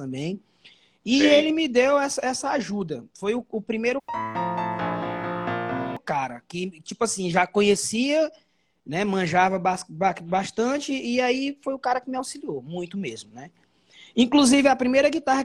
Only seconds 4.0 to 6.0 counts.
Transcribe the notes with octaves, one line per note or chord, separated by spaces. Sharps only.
A#5
A2 B5
F3 A#5
A2 A5
A#1 G#5
F3
F3
A#2
C2